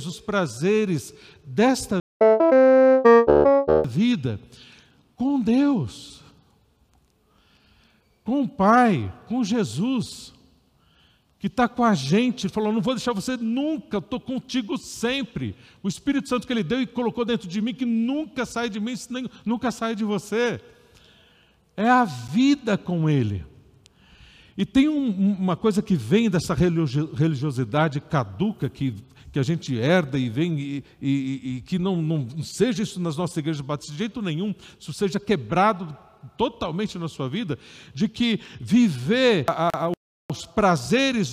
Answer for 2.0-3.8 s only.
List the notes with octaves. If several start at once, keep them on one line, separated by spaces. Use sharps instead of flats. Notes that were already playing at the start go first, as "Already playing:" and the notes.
A3
E4
C4
A#3
D2
C#4
D#2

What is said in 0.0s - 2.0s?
os prazeres desta